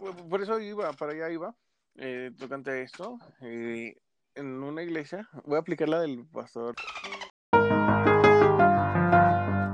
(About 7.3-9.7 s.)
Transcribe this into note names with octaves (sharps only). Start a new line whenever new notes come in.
G#1 A#4
G#2
G#1
D#3 G#4
G#1 G#4
D#3 G4
G2 F4
G1
F3
G1 F4
G1
G2